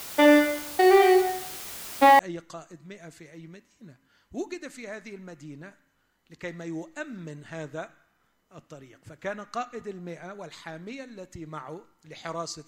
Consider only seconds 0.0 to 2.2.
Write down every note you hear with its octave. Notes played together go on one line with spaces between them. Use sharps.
D4
F#4
G4
F#4
C#4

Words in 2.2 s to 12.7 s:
أي قائد مئة في أي مدينة. وجد في هذه المدينة لكي ما يؤمن هذا الطريق. فكان قائد المئة والحامية التي معه لحراسة